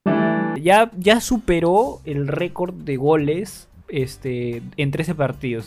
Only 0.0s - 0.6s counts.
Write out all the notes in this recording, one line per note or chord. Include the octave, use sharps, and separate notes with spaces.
E3 G3 A3 D4